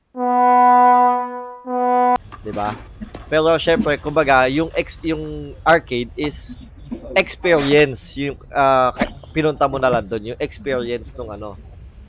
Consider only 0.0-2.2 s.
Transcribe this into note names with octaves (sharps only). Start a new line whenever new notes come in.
B3
B3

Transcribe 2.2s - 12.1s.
'di ba? Pero syempre, kumbaga, yung ex yung arcade is experience yung ah, ka- pinunta mo na lang doon, yung experience nung ano.